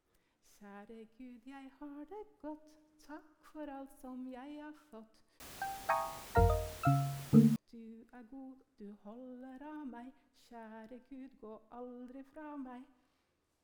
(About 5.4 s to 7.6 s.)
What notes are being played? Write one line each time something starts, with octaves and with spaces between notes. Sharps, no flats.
G5
E5 G5 G#5 A#5 C#6 D#6
G1 F2 A#4 F5 A#5
D#5
C#3 F5 E6
D3 A3 A#3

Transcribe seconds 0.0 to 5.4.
Kjære Gud, jeg har det godt. Takk for alt som jeg har fått.